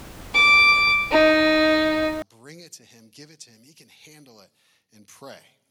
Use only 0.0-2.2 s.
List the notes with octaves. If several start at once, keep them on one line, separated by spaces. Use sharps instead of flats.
D6
D#4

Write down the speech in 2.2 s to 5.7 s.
Bring it to Him, give it to Him. He can handle it and pray.